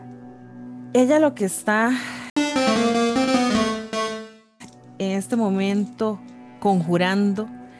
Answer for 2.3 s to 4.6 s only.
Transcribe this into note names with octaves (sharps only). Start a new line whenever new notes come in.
D4
C4
A3
A#3
A#3
C4
C4
B3
G#3
A3
A3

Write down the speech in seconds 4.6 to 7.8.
en este momento conjurando